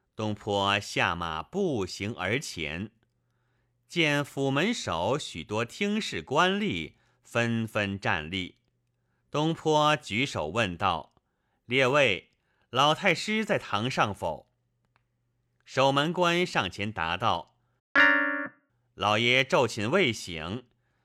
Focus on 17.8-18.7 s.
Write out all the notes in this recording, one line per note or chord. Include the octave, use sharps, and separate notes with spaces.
C#4 D4 A#5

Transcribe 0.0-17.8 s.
东坡下马步行而前，见府门首许多听事官吏纷纷站立。东坡举手问道：“列位。”老太师在堂上否？守门官上前答道